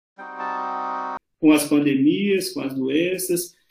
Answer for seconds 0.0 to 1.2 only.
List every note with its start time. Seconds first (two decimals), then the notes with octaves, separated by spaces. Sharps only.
0.18 G3 C4 D#4 F#4 G5
0.39 A5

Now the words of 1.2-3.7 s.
com as pandemias, com as doenças,